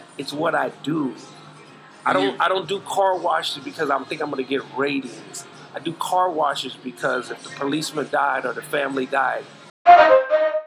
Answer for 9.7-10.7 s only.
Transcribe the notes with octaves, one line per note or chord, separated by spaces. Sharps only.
F5
D#5
C5
D#5